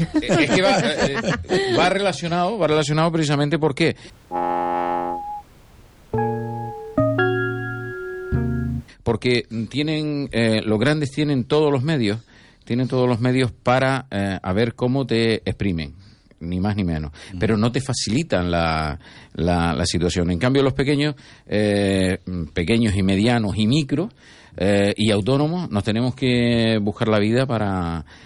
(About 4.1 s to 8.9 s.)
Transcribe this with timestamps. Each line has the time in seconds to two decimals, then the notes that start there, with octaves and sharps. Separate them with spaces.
4.32 F2 G#5
6.14 A#2 A4 G#5
6.98 A#2 C#4 D#5
7.18 F#4 F6 G#6
8.32 D#2 C3 A#3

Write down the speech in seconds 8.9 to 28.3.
Porque tienen, eh, los grandes tienen todos los medios, tienen todos los medios para eh, a ver cómo te exprimen ni más ni menos, pero no te facilitan la, la, la situación. En cambio, los pequeños, eh, pequeños y medianos y micros eh, y autónomos, nos tenemos que buscar la vida para,